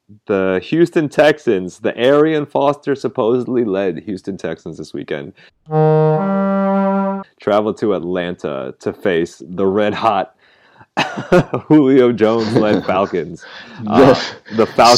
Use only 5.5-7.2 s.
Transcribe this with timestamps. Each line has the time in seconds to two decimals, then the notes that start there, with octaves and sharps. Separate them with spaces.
5.69 D#3
6.17 G3